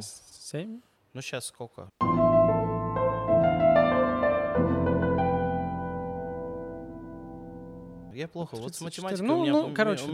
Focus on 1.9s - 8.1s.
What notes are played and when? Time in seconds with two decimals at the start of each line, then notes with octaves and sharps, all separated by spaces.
2.01 A1 A2 F3 B3 D4 C6
2.17 E5
2.33 E5
2.48 A4
2.96 C5
3.28 E2 D3 A3 E4 E5
3.44 F5
3.60 E5
3.76 D5
3.91 C5
4.23 D5
4.55 F1 F2 C3 E3 A3 B4
4.86 B4
5.02 B4
5.18 G5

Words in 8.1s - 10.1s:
Я плохо. Вот с математикой ну, у, меня, ну, короче, у да.